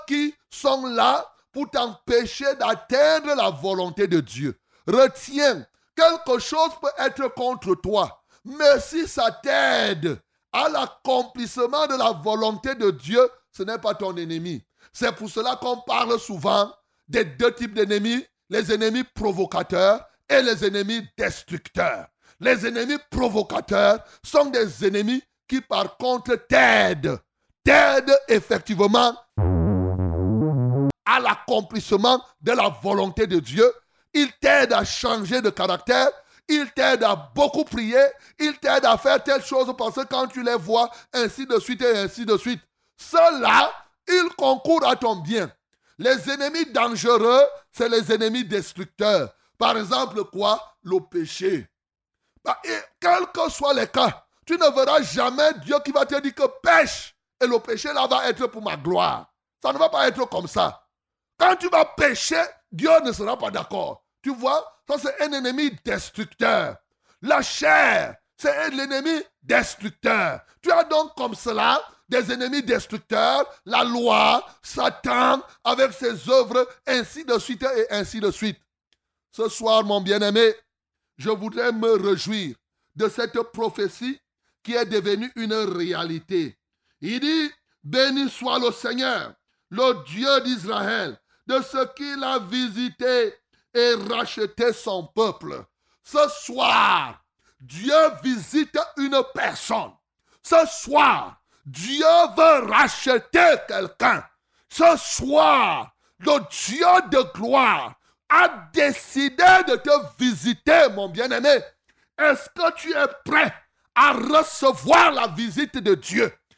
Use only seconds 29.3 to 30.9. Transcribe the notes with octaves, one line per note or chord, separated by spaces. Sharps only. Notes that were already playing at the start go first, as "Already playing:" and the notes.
G#2
E2
F#2
E2
G#2
F#2
F#2
E2
F#2
A2
D#3
C#3
B2
C#3